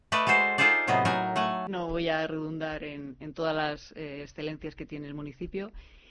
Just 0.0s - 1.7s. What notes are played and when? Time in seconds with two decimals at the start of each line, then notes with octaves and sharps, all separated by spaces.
0.12 A3 B4 D5 D#5
0.27 G#3 F#4 A4 C5
0.58 D#4 F4 G#4 A4 C5 D5
0.87 A2 C3 F#3 B3 D#5
1.05 A2 F#3 D#4 A#4 G#5
1.36 A3 F#5 G#5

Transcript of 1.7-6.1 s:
No voy a redundar en, todas las eh, excelencias que tiene el municipio.